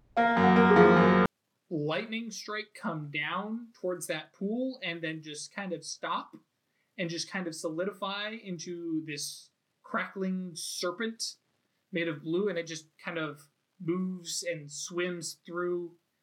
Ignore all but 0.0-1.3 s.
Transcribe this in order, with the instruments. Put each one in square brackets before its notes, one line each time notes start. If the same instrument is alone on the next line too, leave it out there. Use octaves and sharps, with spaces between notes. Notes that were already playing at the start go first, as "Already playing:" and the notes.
[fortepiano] A#3 [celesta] F5
[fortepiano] F#2
[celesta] F#5
[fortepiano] A#3
[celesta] G#4
[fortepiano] F3
F#2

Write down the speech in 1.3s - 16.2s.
lightning strike come down towards that pool and then just kind of stop and just kind of solidify into this crackling serpent made of blue and it just kind of moves and swims through